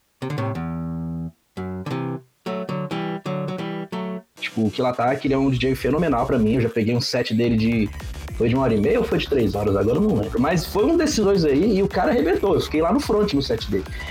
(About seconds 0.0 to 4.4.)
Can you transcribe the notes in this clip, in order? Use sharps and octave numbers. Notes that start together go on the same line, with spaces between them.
C3
D3
A2 C3
E2
F#2
D3
C3 E3
F#3 A3
D3 F#3
E3 G3
D3 F#3
F#3
E3 G3
F#3 A3